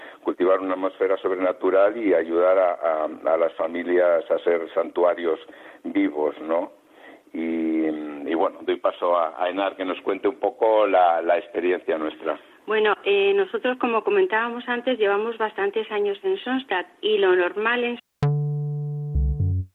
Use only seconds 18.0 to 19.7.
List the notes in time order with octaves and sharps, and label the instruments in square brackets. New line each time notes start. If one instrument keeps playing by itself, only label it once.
[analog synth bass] D3
[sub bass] C2
F#2